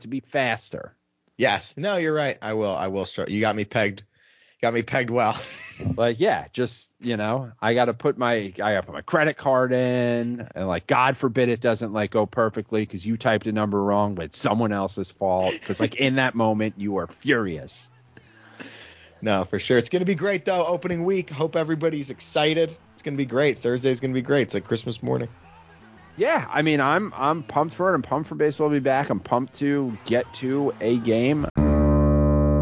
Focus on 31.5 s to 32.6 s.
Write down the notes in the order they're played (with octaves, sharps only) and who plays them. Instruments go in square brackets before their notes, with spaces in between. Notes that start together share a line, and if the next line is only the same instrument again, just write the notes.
[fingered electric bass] D2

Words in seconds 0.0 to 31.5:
to be faster. Yes. No, you're right. I will. I will. Start. You got me pegged. Got me pegged well. Like yeah, just you know, I got to put my I got to put my credit card in and like God forbid it doesn't like go perfectly cuz you typed a number wrong, but it's someone else's fault cuz like in that moment you are furious. No, for sure. It's gonna be great though. Opening week. Hope everybody's excited. It's gonna be great. Thursday's gonna be great. It's like Christmas morning. Yeah, I mean, I'm I'm pumped for it. I'm pumped for baseball to be back. I'm pumped to get to a game.